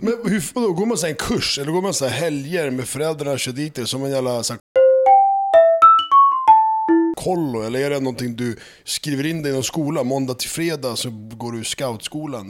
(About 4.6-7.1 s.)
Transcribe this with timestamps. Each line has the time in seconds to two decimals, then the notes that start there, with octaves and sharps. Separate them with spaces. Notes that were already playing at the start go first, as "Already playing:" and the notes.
4.76 C5
5.06 G5
5.54 E5
5.82 E6
5.99 F#7
6.12 C#6
6.32 C6
6.48 A5
6.89 E4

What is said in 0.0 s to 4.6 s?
Men hur, vadå, går man så här en kurs? Eller går man så helger med föräldrarna kör dit dig som en jävla så här